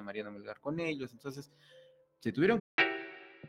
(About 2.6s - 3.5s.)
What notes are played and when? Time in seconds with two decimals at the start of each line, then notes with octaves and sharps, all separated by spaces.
2.78 E4 F#4 G4 A#4 C#5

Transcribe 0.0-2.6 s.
Mariano Melgar con ellos. Entonces, ¿se tuvieron